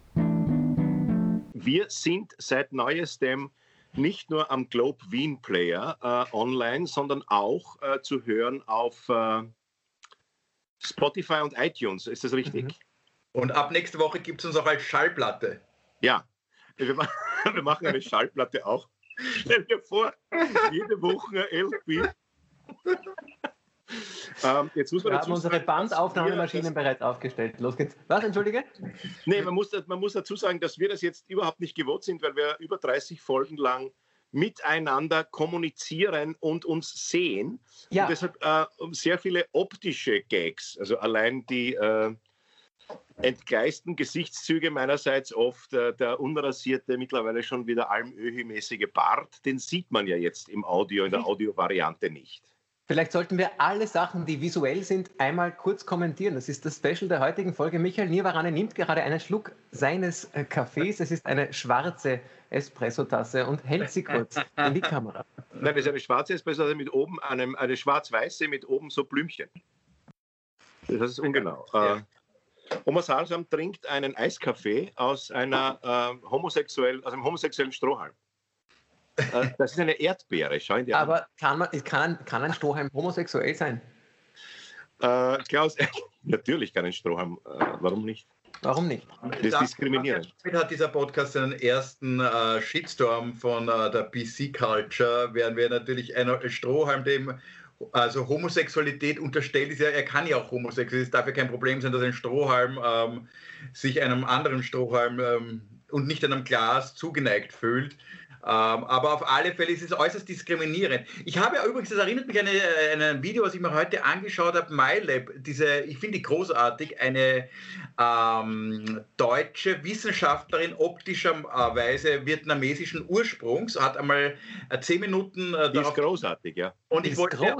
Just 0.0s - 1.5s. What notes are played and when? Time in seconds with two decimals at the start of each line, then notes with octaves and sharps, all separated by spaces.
0.16 E3 A3 D4
0.47 D#3 F#3 B3 D4
0.77 D#3 F#3 B3 D4
1.08 F3 A3 D4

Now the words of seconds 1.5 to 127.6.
Wir sind seit neuestem nicht nur am Globe Wien Player äh, online, sondern auch äh, zu hören auf äh, Spotify und iTunes, ist das richtig? Mhm. Und ab nächste Woche gibt es uns auch als Schallplatte. Ja, wir, wir machen eine Schallplatte auch. Stell dir vor, jede Woche ein LP. ähm, jetzt muss man wir haben unsere Bandaufnahmemaschinen bereits aufgestellt. Los geht's. Was, entschuldige? Nee, man muss, man muss dazu sagen, dass wir das jetzt überhaupt nicht gewohnt sind, weil wir über 30 Folgen lang miteinander kommunizieren und uns sehen. Ja. Und deshalb äh, sehr viele optische Gags. Also allein die äh, entgleisten Gesichtszüge meinerseits oft, äh, der unrasierte, mittlerweile schon wieder almöhi-mäßige Bart, den sieht man ja jetzt im Audio, in der Audiovariante nicht. Vielleicht sollten wir alle Sachen, die visuell sind, einmal kurz kommentieren. Das ist das Special der heutigen Folge. Michael Nirvarane nimmt gerade einen Schluck seines äh, Kaffees. Es ist eine schwarze Espressotasse und hält sie kurz in die Kamera. Nein, das ist eine schwarze Espressotasse mit oben einem, eine schwarz-weiße mit oben so Blümchen. Das ist ungenau. Ja. Äh, Oma Salsam trinkt einen Eiskaffee aus, einer, äh, homosexuell, aus einem homosexuellen Strohhalm. Äh, das ist eine Erdbeere, schau in die Aber kann, man, kann, kann ein Strohhalm homosexuell sein? Äh, Klaus, natürlich kann ein Strohhalm, äh, warum nicht? Warum nicht? Das ist diskriminierend. Damit hat dieser Podcast seinen ersten äh, Shitstorm von äh, der PC-Culture, während wir natürlich einen Strohhalm dem also Homosexualität unterstellt ist ja, er kann ja auch homosexuell, es darf ja kein Problem sein, dass ein Strohhalm ähm, sich einem anderen Strohhalm ähm, und nicht einem Glas zugeneigt fühlt. Ähm, aber auf alle Fälle ist es äußerst diskriminierend. Ich habe ja übrigens, das erinnert mich an ein, ein Video, was ich mir heute angeschaut habe, MyLab, diese, ich finde die großartig, eine ähm, deutsche Wissenschaftlerin optischerweise vietnamesischen Ursprungs, hat einmal äh, zehn Minuten äh, darauf... ist großartig, ja. Und ich wollte